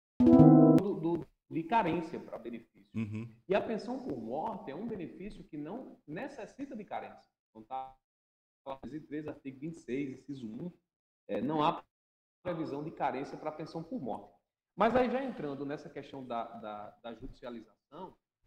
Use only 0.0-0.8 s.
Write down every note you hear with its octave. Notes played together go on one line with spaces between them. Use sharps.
B3
E4
C4
D#3